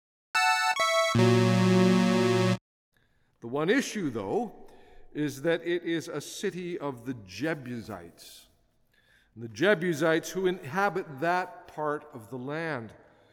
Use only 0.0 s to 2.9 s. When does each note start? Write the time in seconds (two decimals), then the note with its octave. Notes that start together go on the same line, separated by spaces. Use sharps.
0.35 F#5 A5 E6
0.76 E5 C#6
1.15 A#2 F#3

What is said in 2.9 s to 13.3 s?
The one issue, though, is that it is a city of the Jebusites. And the Jebusites who inhabit that part of the land.